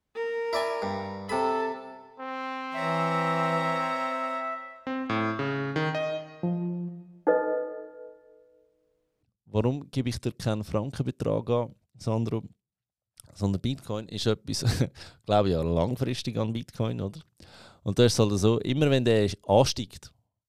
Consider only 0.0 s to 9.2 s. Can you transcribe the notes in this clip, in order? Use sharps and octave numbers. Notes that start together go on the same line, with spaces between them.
A#4
E4 D5 G#5
G2
C3 A4 B5
C4
E3 C#5 E5 A#5
C4
A2
C#3
D#3
D#5
F3
D#4 A4 B4 D#5